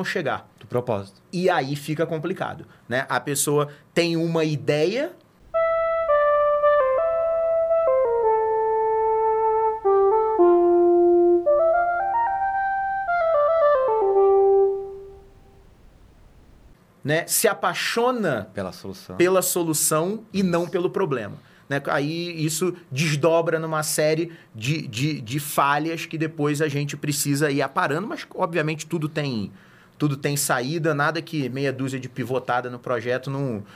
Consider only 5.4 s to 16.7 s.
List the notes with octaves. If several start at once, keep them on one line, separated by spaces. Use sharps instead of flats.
E5
D5
D5
C5
E5
E5
C5
A#4
A4
G4
A4
F4
D5
E5
F5
F5
G5
A#5
G5
G5
G5
F5
E5
D5
E5
D5
C5
A4
G4
G4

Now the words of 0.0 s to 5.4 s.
chegar. Propósito. E aí fica complicado, né? A pessoa tem uma ideia,